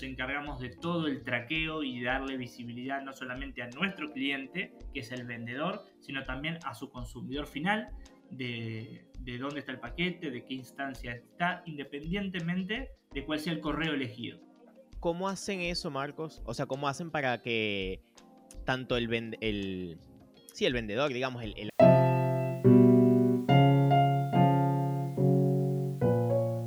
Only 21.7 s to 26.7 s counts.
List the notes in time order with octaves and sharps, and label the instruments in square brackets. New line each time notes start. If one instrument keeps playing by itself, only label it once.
[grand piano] C3 F3 E5
B2 G3
C#3 F3 F5
F5
C#3 F3 F5
C#3 F#3
A#2 F3 B4
C#5